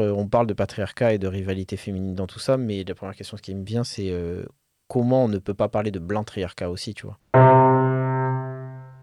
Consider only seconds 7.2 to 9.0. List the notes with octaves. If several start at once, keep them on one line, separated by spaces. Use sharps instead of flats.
C3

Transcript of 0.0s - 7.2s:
on parle de patriarcat et de rivalité féminine dans tout ça, mais la première question, ce qui me vient, c'est comment on ne peut pas parler de blanc triarcat aussi, tu vois?